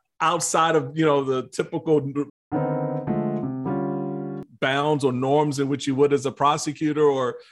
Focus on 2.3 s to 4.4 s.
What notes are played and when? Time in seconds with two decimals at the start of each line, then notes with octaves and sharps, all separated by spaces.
2.52 D3 D#3 B3 C4 D#4
3.07 D3 F3 G#3 A3
3.43 C3
3.64 D3 G3 C#4 F4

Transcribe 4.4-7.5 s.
bounds or norms in which you would as a prosecutor or